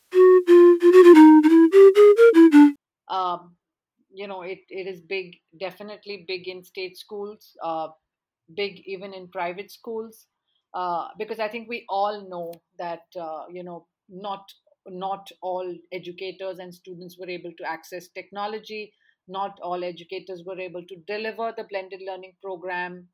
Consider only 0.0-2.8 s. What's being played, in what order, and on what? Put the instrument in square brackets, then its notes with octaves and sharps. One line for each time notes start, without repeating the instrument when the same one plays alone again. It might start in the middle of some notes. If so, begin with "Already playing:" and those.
[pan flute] F#4
F4
F4
F#4
F4
D#4
D#4
E4
G4
G#4
A#4
E4
D4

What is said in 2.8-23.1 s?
Uh, you know, it, it is big, definitely big in state schools, uh, big even in private schools, uh, because I think we all know that, uh, you know, not not all educators and students were able to access technology. Not all educators were able to deliver the blended learning program.